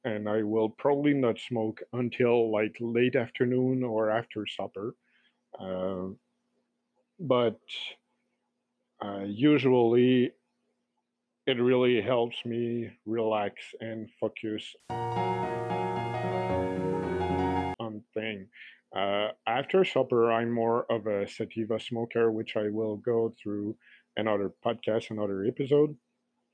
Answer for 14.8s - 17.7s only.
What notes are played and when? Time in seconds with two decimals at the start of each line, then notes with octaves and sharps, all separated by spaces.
14.89 A#2 F#5 A#5
15.12 A#5
15.16 F#3 F5 G#5
15.43 A#2 D#5 F#5
15.70 F#3 F5 G#5
15.96 A#2 F5 G#5
16.14 D#5 F#5
16.23 F#3
16.31 C#5 F5
16.49 F#2 A#4 C#5
16.76 D#3 F#3
16.93 G#4
17.02 F2 F#4 A#4
17.20 F5 G#5
17.30 C#3 F#3
17.38 F#5 A#5
17.56 F5 G#5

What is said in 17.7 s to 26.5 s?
on things. Uh, after supper, I'm more of a sativa smoker, which I will go through another podcast, another episode.